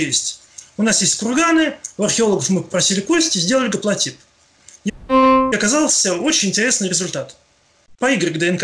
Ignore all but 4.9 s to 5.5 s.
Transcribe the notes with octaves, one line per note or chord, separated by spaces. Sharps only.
C4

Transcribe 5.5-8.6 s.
оказался очень интересный результат. По Y ДНК